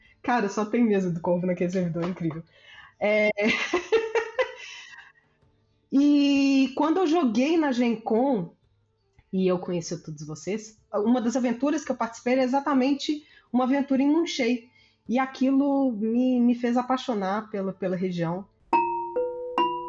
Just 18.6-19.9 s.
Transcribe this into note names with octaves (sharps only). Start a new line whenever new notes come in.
F4 A#5
B4
F4 B5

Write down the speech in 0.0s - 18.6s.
cara, só tem mesa do Corvo naquele servidor, é incrível. É... e quando eu joguei na Gen Con, e eu conheci todos vocês, uma das aventuras que eu participei era exatamente uma aventura em Munchei. E aquilo me, me fez apaixonar pela, pela região.